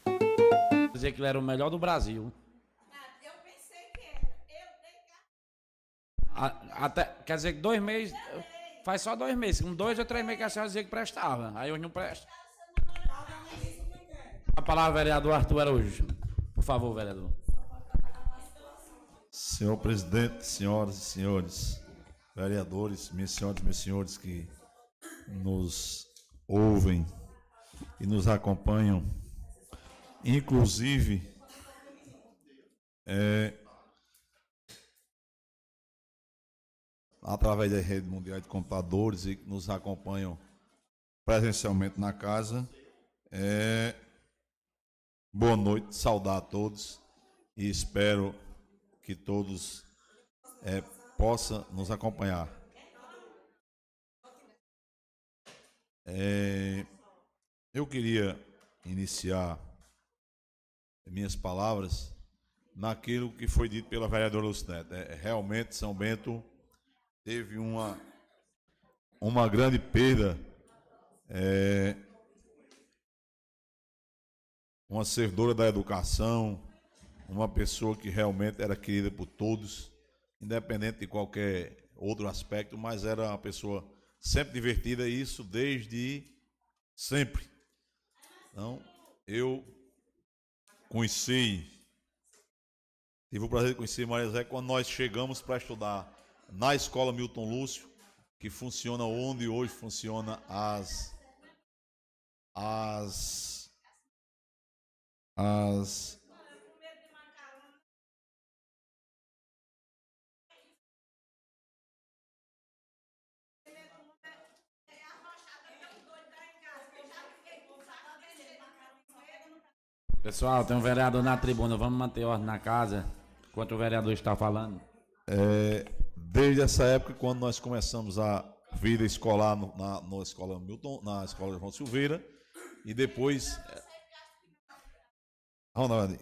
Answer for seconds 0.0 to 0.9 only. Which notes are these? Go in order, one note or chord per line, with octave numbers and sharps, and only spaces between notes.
F#4
A4
A#4
F5
D4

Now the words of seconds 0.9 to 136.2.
dizia que ele era o melhor do Brasil. Até, quer dizer que dois meses. Faz só dois meses. Com dois ou três meses que a senhora dizia que prestava. Aí hoje não presta. A palavra, vereador Arthur Araújo. Por favor, vereador. Senhor presidente, senhoras e senhores, vereadores, minhas senhoras e meus senhores que nos ouvem e nos acompanham, inclusive, é, através da rede mundial de computadores e que nos acompanham presencialmente na casa. É... Boa noite, saudar a todos e espero que todos é, possam nos acompanhar. É... Eu queria iniciar minhas palavras naquilo que foi dito pela vereadora Lucinete. É, realmente, São Bento teve uma, uma grande perda. É, uma servidora da educação, uma pessoa que realmente era querida por todos, independente de qualquer outro aspecto, mas era uma pessoa sempre divertida, e isso desde sempre. Então, eu conheci, tive o prazer de conhecer Maria Zé quando nós chegamos para estudar na escola Milton Lúcio, que funciona onde hoje funciona as as as Pessoal, tem um vereador na tribuna, vamos manter ordem na casa enquanto o vereador está falando. É, desde essa época, quando nós começamos a vida escolar no, na, na escola Milton, na escola João Silveira, e depois. Ronaldo,